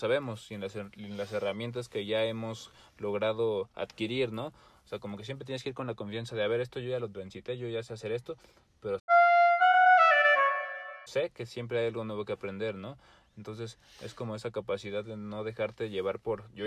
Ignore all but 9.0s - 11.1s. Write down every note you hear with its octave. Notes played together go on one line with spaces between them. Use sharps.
F5
F#5
F#5
F#5
E5
D5
D5
C#5